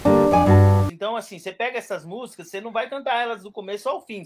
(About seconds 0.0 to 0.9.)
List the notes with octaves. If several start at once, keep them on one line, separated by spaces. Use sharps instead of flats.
D3 G3 A#3 D4
F2 D5 G#5
G2 F#4 A5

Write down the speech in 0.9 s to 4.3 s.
Então, assim, você pega essas músicas, você não vai cantar elas do começo ao fim,